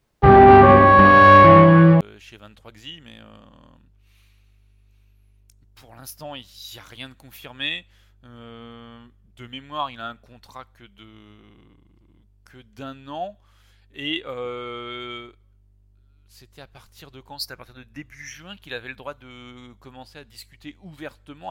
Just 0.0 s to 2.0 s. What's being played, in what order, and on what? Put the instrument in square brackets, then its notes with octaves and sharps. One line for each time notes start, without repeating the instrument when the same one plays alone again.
[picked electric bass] C#2 G2 B2 [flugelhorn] G4
[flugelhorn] C#5
[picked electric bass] G2
E3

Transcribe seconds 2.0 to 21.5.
chez 23xi, mais pour l'instant, il n'y a rien de confirmé. Euh, de mémoire, il a un contrat que de que d'un an et euh, c'était à partir de quand? C'était à partir de début juin qu'il avait le droit de commencer à discuter ouvertement